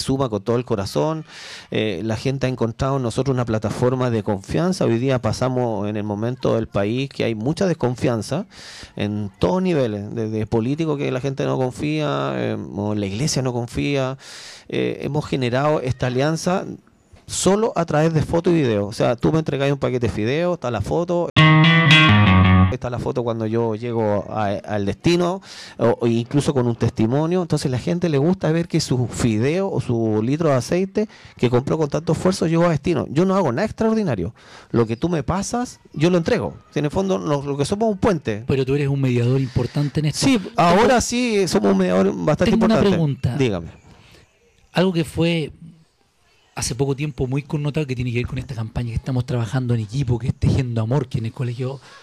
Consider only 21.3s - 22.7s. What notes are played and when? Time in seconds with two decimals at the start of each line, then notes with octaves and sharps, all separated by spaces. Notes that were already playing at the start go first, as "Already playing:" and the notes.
21.38 D#3
21.64 E3
21.86 C#3
21.91 D#3
22.09 G#2
22.26 F#2
22.44 F#2